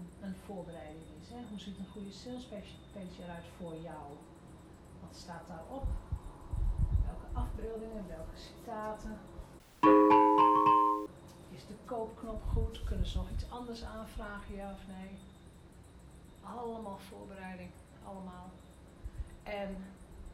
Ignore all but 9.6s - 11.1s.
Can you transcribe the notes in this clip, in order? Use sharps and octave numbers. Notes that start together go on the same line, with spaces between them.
D#4 G#4 C5 B5 C#6
A5 B5
A#5 C6
C#6
A#5 C6